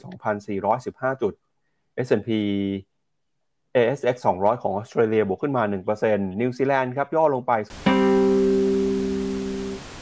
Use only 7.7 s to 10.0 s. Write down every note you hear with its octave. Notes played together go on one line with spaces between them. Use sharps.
G3 C4 G4